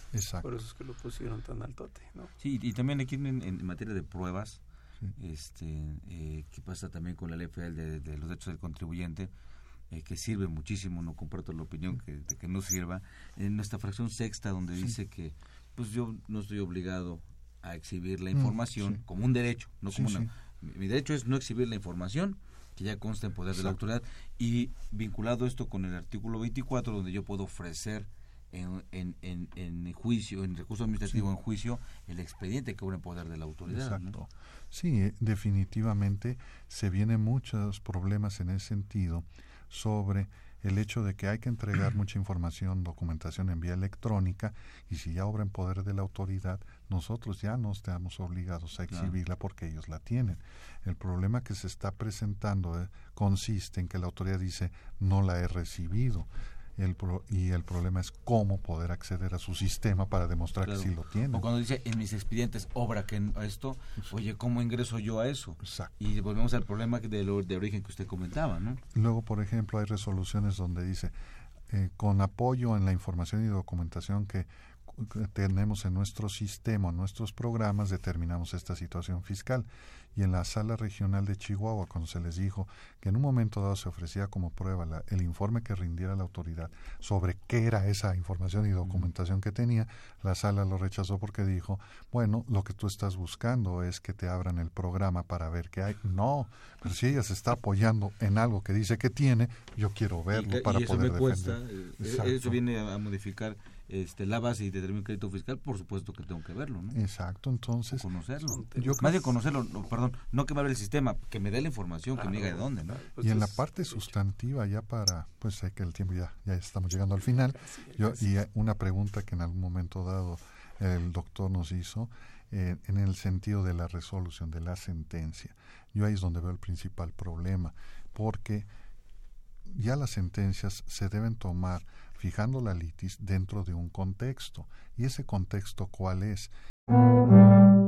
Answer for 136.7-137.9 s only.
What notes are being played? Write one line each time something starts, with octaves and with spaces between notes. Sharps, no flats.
A#2 B3
A2 G3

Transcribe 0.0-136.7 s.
Por eso es que lo pusieron tan altote ¿no? sí y también aquí en materia de pruebas este eh, qué pasa también con la ley federal de, los derechos del contribuyente eh, que sirve muchísimo no comparto la opinión que, de que no sirva. En nuestra fracción sexta donde dice que pues yo no estoy obligado a exhibir la mm, información como un derecho no como una, mi derecho es no exhibir la información que ya consta en poder de la autoridad. Y vinculado esto con el artículo 24 donde yo puedo ofrecer en, en, en, juicio, en recurso administrativo en juicio, el expediente que en poder de la autoridad. Exacto. Sí, eh, definitivamente se vienen muchos problemas en ese sentido sobre el hecho de que hay que entregar mucha información, documentación en vía electrónica y si ya obra en poder de la autoridad, nosotros ya no estamos obligados a exhibirla porque ellos la tienen. El problema que se está presentando eh, consiste en que la autoridad dice no la he recibido el y el problema es cómo poder acceder a su sistema para demostrar que sí lo tiene. O cuando dice en mis expedientes obra que esto, oye, ¿cómo ingreso yo a eso? Y volvemos al problema de, de origen que usted comentaba, ¿no? Luego, por ejemplo, hay resoluciones donde dice eh, con apoyo en la información y documentación que tenemos en nuestro sistema, en nuestros programas, determinamos esta situación fiscal. Y en la sala regional de Chihuahua, cuando se les dijo que en un momento dado se ofrecía como prueba el informe que rindiera la autoridad sobre qué era esa información y documentación que tenía, la sala lo rechazó porque dijo, bueno, lo que tú estás buscando es que te abran el programa para ver qué hay. No, pero si ella se está apoyando en algo que dice que tiene, yo quiero verlo para eso poder me defender. Eh, eso viene a modificar este, la base y determina un crédito fiscal, por supuesto que tengo que verlo, ¿no? Exacto, entonces... conocerlo. Yo Más de conocerlo, perdón, no que me abra el sistema, que me dé la información, que me diga de dónde, ¿no? y en la parte sustantiva, ya para, pues sé que el tiempo ya, ya estamos llegando al final, yo, y una pregunta que en algún momento dado el doctor nos hizo, eh, en el sentido de la resolución de la sentencia. Yo ahí es donde veo el principal problema, porque ya las sentencias se deben tomar fijando la litis dentro de un contexto. ¿Y ese contexto cuál es?